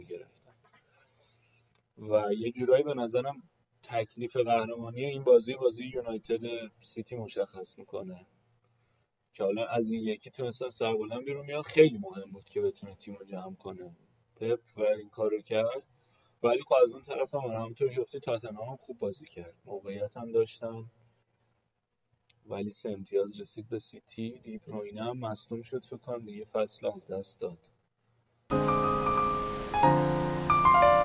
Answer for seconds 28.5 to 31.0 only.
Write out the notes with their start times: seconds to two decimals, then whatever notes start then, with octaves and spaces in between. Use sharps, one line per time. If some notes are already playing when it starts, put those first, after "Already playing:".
28.51 D3 G#3 C4 D#6
28.68 D6
28.84 D#6
29.01 D#6
29.06 D6
29.17 D6
29.74 G#5
29.83 D3 F3 C4 A#5
30.50 D6
30.65 C6
30.74 F5
30.82 D5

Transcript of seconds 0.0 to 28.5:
گرفتن. و یه جورایی به نظرم تکلیف قهرمانی این بازی بازی یونایتد سیتی مشخص می‌کنه. که حالا از این یکی تونستن سربلند بیرون میاد خیلی مهم بود که بتونه تیم رو جمع کنه. پپ و این کار رو کرد. ولی خب از اون طرف هم همونطور که گفتی تاتنهام خوب بازی کرد. موقعیت هم داشتن. ولی سه امتیاز رسید به سیتی. دیبروینه هم مصدوم شد فکر کنم دیگه فصل از دست داد.